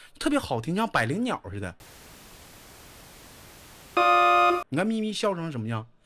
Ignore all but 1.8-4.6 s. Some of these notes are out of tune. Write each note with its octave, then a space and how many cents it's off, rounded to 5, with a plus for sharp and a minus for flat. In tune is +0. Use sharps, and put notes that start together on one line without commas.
F4 +15 D5 +0 D#6 +0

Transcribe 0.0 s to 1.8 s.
特别好听，像百灵鸟似的。